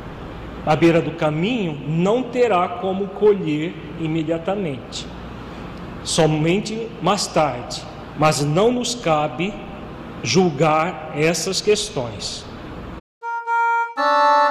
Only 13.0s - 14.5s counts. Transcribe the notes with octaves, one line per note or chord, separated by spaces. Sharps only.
A#4
A#4
C#4 D4 A5 E6